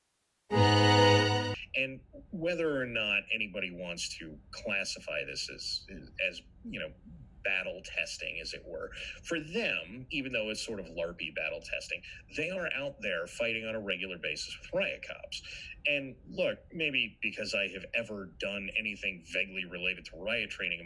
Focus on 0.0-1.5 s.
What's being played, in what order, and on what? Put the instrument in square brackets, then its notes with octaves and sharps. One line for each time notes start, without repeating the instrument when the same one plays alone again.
[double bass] G#2 [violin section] B3 A#5 F#6 [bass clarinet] G#4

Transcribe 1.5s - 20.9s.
and whether or not anybody wants to classify this as as you know battle testing as it were for them even though it's sort of larpy battle testing they are out there fighting on a regular basis with riot cops and look, maybe because I have ever done anything vaguely related to riot training in